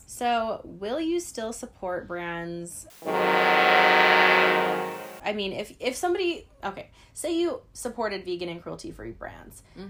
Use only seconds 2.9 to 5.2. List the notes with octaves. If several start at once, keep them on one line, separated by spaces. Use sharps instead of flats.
F2 G#2 D#3 F#3